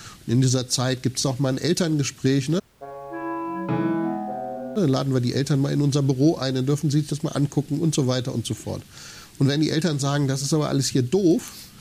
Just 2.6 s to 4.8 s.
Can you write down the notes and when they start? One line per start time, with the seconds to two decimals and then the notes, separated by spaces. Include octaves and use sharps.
2.82 C#3
3.11 E4
3.39 F#3
3.68 E3 G#3
3.98 B3
4.26 C3
4.55 C3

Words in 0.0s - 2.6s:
In dieser Zeit gibt es auch mal ein Elterngespräch, ne?